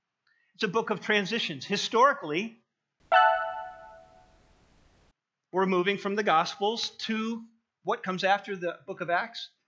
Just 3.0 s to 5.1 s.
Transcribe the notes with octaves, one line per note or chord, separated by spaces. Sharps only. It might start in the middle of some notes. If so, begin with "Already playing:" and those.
E5 F#5 A5 E6 F#6